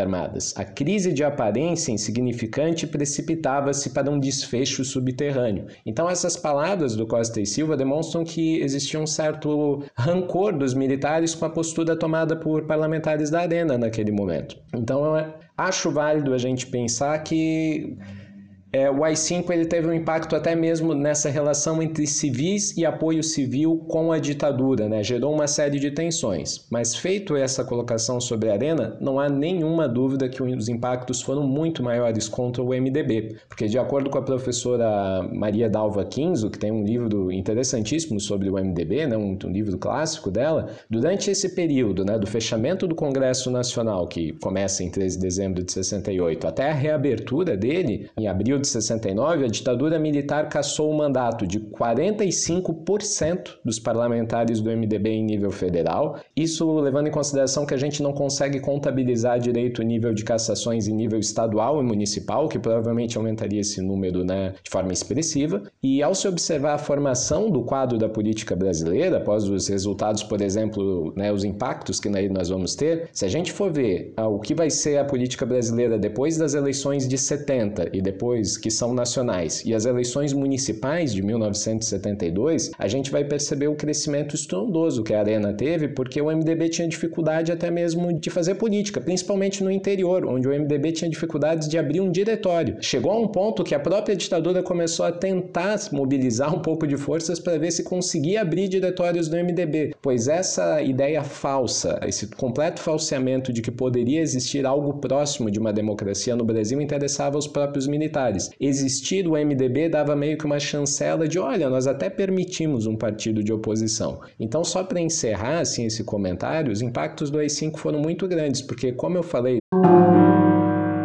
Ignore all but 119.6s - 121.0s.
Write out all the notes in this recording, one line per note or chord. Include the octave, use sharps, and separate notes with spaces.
F#3
G#2 F3
D#3 G3